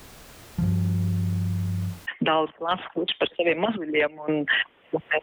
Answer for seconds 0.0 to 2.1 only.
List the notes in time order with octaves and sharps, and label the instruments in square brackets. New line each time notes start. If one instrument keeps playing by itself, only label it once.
[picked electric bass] G2 F3